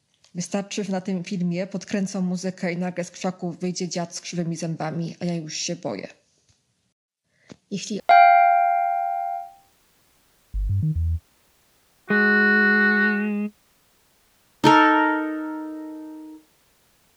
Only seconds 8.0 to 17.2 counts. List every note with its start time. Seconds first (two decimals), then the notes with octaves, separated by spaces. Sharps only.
8.09 F5 G5
10.54 G1
10.69 G2
10.83 D#3
10.96 E2
12.10 G#3 F#4
14.64 D#4 A4 A#4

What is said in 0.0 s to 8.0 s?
Wystarczy, że na tym filmie podkręcą muzykę i nagle z krzaków wyjdzie dziad z krzywymi zębami, a ja już się boję. Jeśli